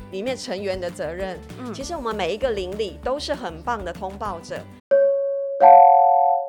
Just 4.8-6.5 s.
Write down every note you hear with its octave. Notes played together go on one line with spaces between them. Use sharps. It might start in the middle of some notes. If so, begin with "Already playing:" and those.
C#5
C#5 F5 F#5 A5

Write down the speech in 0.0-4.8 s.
里面成员的责任。嗯，其实我们每一个邻里都是很棒的通报者。